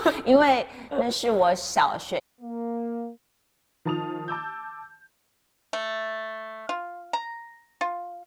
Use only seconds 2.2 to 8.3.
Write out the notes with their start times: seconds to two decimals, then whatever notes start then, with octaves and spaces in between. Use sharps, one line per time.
2.41 A#3
3.85 D#3 F3 A5 D#6 F7
4.28 A5 D6 E6 G6
5.73 A3
6.69 F4
7.13 A#5
7.81 F4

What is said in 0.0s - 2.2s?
因为那是我小学。